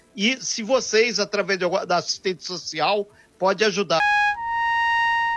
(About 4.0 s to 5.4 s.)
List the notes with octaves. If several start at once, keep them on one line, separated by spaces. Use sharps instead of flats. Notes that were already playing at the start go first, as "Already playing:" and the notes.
Already playing: G#5
A#5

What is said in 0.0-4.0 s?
E se vocês, através da assistente social, pode ajudar.